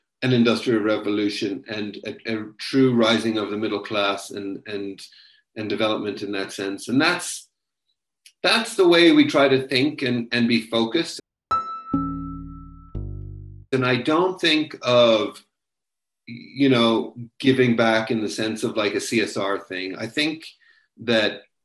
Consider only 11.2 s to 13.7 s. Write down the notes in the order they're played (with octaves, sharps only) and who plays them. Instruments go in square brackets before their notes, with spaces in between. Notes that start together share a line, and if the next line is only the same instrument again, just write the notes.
[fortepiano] E6
[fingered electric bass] D1 E3 C#4
G1